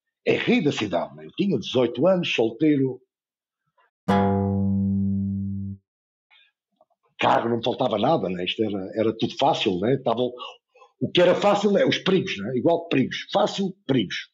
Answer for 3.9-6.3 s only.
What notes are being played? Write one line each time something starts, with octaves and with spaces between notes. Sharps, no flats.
G2 G3 B4 F5 G#5